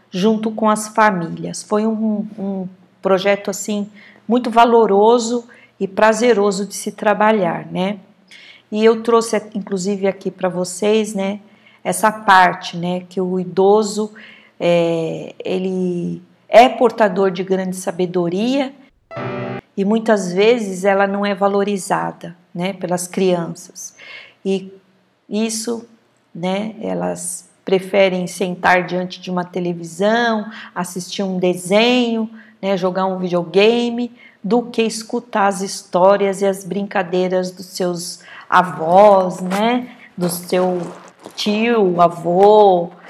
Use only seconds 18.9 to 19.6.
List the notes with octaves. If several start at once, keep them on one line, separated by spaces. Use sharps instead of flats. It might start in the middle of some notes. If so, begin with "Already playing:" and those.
E5
C2 B2 G3 D5